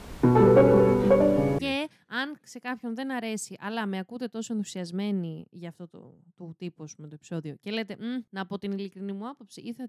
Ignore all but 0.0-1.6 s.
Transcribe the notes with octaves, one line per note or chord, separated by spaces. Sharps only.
B2
G3 A4
B4
C#4 C#5
B4
G3
B4
B3
G3
C#5
D4 D5
C#3